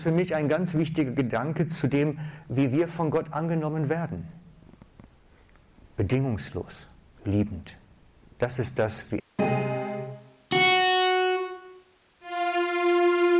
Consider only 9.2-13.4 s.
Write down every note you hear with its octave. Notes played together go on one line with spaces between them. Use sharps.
C3 G#3 G4 G#4 D#5 D#7
F#4
F4